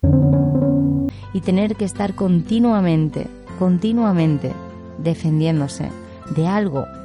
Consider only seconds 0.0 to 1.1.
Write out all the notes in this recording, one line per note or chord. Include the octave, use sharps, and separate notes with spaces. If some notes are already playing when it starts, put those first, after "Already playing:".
F2 D3 C#4
C4
B3 C#4
B3 C#4
C4
B3 C#4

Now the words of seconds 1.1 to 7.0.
y tener que estar continuamente, continuamente defendiéndose de algo